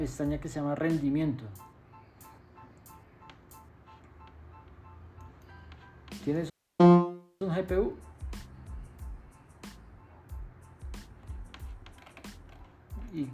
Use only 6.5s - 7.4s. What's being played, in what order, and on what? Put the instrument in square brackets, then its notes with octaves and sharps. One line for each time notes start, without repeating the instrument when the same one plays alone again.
[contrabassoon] F3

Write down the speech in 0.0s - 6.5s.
pestaña que se llama rendimiento. ¿Tienes